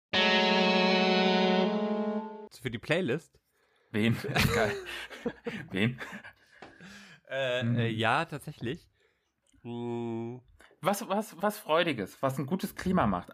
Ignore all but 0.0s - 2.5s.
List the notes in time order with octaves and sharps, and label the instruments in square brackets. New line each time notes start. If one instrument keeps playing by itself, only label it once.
[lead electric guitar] F#3 [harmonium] G#3 A3